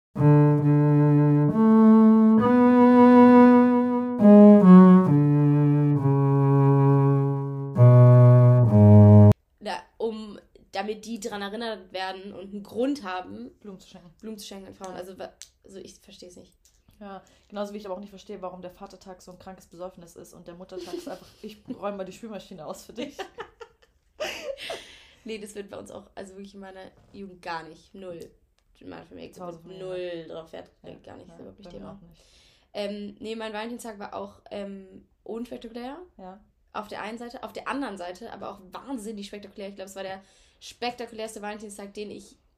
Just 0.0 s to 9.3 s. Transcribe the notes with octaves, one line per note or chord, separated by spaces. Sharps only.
D3
D3
A3
B3
G#3
F#3
D3
C#3
B2
G#2